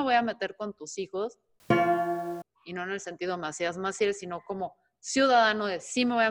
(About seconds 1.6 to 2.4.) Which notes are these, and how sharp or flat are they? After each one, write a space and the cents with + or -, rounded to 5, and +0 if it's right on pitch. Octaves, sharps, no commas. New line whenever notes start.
F3 -25 F4 +0 C#5 +30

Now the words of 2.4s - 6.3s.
y no en el sentido Macías Maciel, sino como ciudadano de sí me voy a